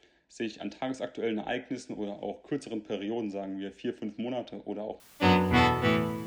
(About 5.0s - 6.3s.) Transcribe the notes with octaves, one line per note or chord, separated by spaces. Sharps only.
F#2 F#3 B3 D4
E2 B2 B3 F#4 A4
A2 E3 B3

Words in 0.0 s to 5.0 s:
sich an tagesaktuellen Ereignissen oder auch kürzeren Perioden, sagen wir vier, fünf Monate oder auch